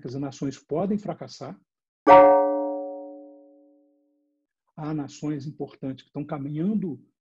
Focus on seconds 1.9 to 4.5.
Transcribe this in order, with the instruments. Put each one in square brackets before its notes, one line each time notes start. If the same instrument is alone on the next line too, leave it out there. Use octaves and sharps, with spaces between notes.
[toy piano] D4 G#4 C#5 F5 F#5 A#5